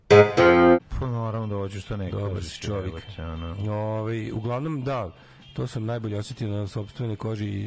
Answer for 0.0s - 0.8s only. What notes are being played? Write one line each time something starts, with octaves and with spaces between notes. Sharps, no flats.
G#2 G#3
F2 F3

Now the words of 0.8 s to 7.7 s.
Pa naravno da hoćeš to ne Dobar kažeš, si čovjek. ono. Ovaj, uglavnom, da, to sam najbolje osjetio na sopstvenoj koži